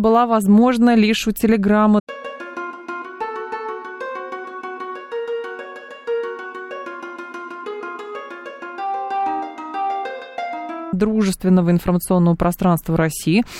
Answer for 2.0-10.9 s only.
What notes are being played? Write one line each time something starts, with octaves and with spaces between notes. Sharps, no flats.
C#5
C#5
F4
F4
F4
F4
F#4
A4
F#4
A4
F#4
F#4
C5
F#4
F#4
F#4
F#4
F#4
C#5
A#4
A#4
F#4
C#5
C#5
C#5
A#4
F#4
F#4
F#4
C#5
F4
F4
F4
F4
F4
G#4
F4
G#4
C#5
F4
C#5
F4
G4
C5
G4
D#4
F5
D#4
G4
F5
C5
C5
F5
D#4
E4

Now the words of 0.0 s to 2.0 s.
была возможна лишь у Телеграма